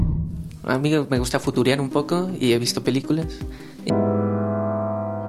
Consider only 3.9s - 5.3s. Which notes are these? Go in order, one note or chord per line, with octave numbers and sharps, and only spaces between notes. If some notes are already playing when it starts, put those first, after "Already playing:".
Already playing: G#2 G3 B3 E4